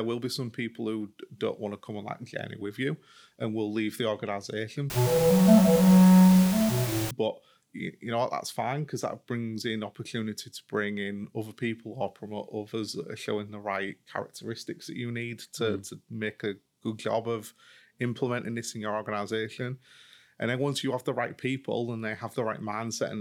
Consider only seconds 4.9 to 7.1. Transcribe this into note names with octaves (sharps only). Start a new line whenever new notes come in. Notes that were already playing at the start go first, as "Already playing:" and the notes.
B2
E3
E3
F#3
A3
F#3
E3
F#3
F#3
A3
B2
A2